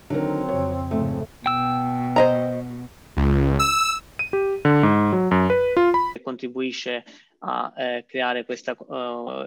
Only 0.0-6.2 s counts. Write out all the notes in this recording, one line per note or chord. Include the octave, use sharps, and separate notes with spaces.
D3 D#3 F#3 C4 A#4
F2 C#3 C#5
F2 G#2 C#3 A3
B2 G5 E6
C5 D#5 A#5
C#2
E6
D#7
G4
D3
G#2
F#3
F#2
B4
F4
B5